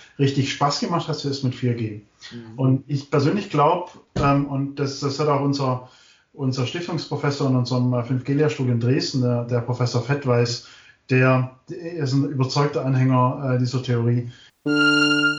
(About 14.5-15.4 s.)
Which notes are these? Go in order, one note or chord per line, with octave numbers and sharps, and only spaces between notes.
D3 F6